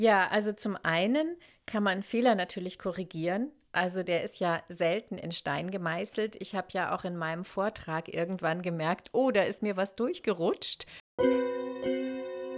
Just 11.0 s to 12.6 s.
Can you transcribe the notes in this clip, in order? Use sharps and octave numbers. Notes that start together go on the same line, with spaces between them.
C4 F#4 B4 C5
C4 F#4 C5